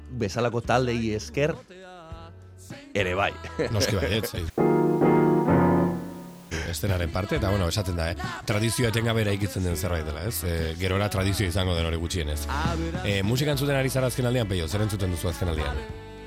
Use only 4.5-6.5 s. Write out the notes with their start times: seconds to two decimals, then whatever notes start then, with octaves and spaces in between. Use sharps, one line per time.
4.58 D#3 F#3 A#3 F4 G#4
5.01 D#3 F#3 A#3 F4 G#4
5.45 F#1 F#2 F3 B3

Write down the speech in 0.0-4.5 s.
bezalako taldei esker ere bai. Noski bai, ez,